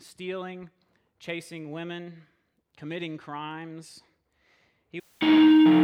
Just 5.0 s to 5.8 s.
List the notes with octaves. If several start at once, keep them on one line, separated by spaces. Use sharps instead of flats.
A2 D#4
F3